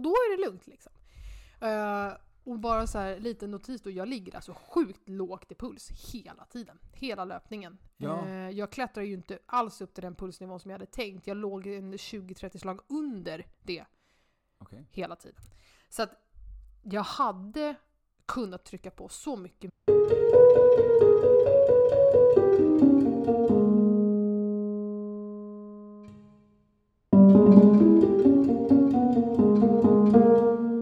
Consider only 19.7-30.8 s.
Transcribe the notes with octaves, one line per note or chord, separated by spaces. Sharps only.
G#4
A#4
B4
B4
A#4
G#4
B4
C#5
B4
C#5
B4
G4
D#4
C#4
A#3
A#3
G#3
G3
G#3
G3
G#3
E4
G4
C#4
A#3
C#4
B3
A#3
G#3
A#3
G#3
A#3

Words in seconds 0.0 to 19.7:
då är det lugnt liksom. Eh, och bara så här liten notis då, jag ligger alltså sjukt lågt i puls hela tiden. Hela löpningen. Ja. Eh, jag klättrar ju inte alls upp till den pulsnivån som jag hade tänkt. Jag låg en 20-30 slag under det Okej. hela tiden. Så att jag hade kunnat trycka på så mycket